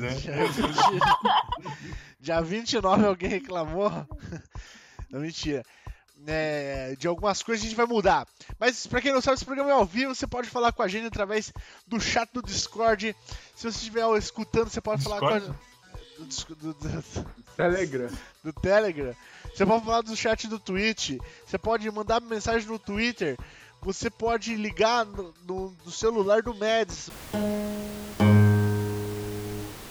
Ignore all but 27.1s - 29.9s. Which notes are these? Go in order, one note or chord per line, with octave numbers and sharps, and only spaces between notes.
G#3
G#2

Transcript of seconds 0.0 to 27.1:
né? Dia 20 Dia 29 alguém reclamou. Não, mentira. É, de algumas coisas a gente vai mudar. Mas pra quem não sabe, esse programa é ao vivo. Você pode falar com a gente através do chat do Discord. Se você estiver escutando, você pode falar com a Discord? Do, do- do- Telegram. do Telegram. Você pode falar do chat do Twitch. Você pode mandar mensagem no Twitter. Você pode ligar no, no- no celular do Mads,